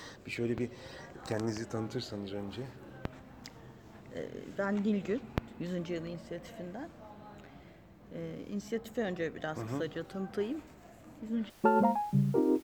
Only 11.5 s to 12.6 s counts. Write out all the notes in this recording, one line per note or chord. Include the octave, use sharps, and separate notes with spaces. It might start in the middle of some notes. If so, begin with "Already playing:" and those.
A3 F#4 A4 C#5 A5 F6
G#3 A#3 C5 F5 A#5
G#5
C#3 G3
C4 D#4 F4 G4 A#4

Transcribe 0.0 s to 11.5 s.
Bir şöyle bir kendinizi tanıtırsanız önce. Ee, Ben Nilgün, 100. Yıl İnisiyatifinden. Ee, inisiyatifi önce biraz kısaca tanıtayım. 100.